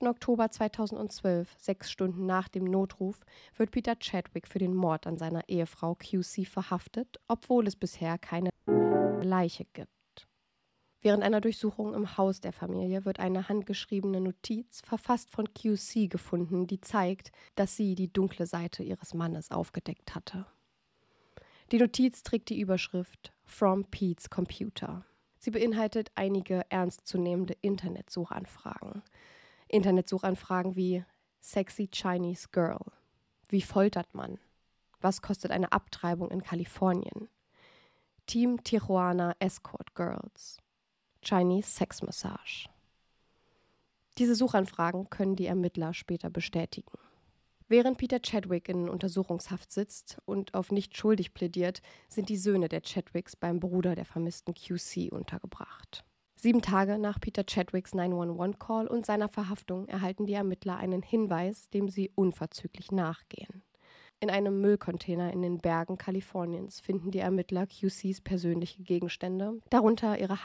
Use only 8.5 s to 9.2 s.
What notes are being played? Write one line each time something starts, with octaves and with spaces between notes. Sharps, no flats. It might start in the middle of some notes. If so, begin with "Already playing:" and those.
B2 G#3 F4 G#4
D4 F#4